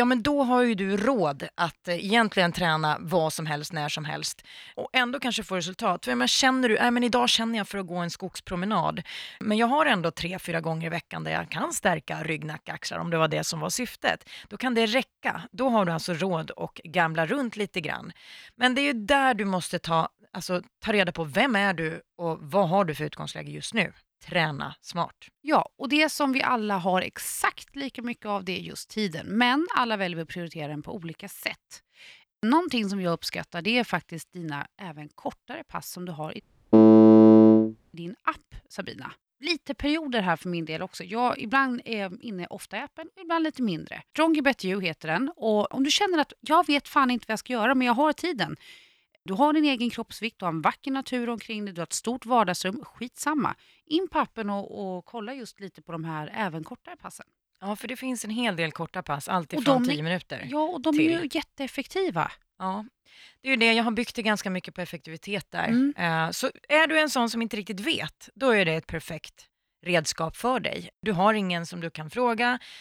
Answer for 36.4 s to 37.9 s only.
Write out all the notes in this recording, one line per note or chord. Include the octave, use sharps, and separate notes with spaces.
A2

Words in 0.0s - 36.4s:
ja men då har ju du råd att eh, egentligen träna vad som helst, när som helst. Och ändå kanske få resultat. För men känner du, äh, men idag känner jag för att gå en skogspromenad. Men jag har ändå tre, fyra gånger i veckan där jag kan stärka rygg, nacke, axlar, om det var det som var syftet. Då kan det räcka. Då har du alltså råd att gamla runt lite grann. Men det är ju där du måste ta, alltså, ta reda på vem är du och vad har du för utgångsläge just nu. Träna smart. Ja, och det som vi alla har exakt lika mycket av det är just tiden. Men alla väljer att prioritera den på olika sätt. Någonting som jag uppskattar det är faktiskt dina även kortare pass som du har i